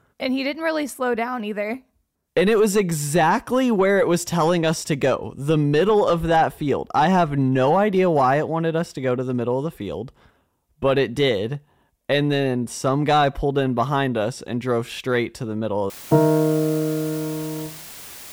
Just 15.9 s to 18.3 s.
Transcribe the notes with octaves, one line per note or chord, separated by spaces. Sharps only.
D#3 E5 A#5